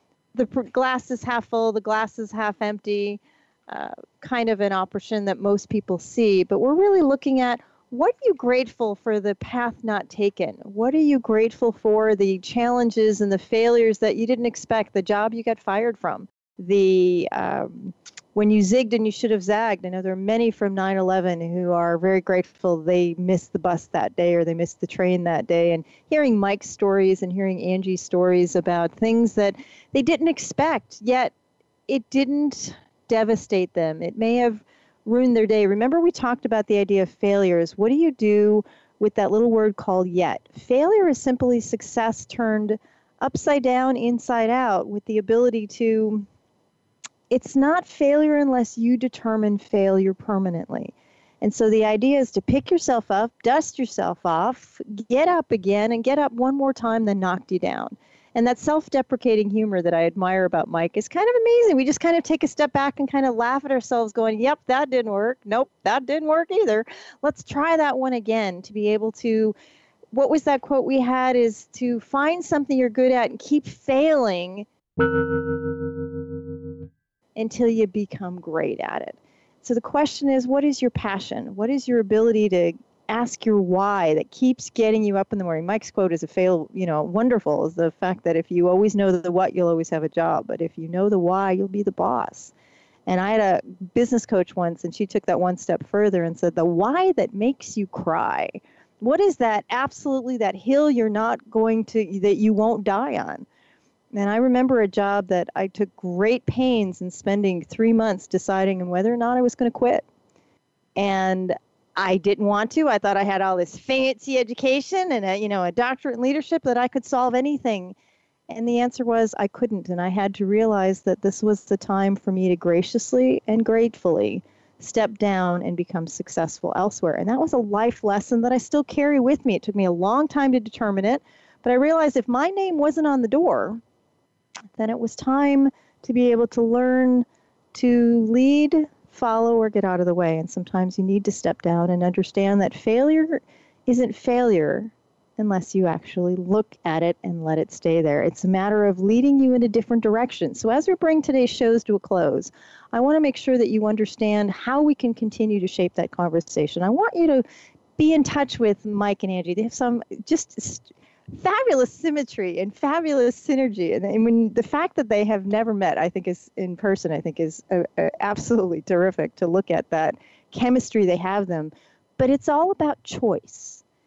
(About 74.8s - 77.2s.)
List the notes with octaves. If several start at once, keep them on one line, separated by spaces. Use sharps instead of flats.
F2 D#3 C4 A#4 E6 F#6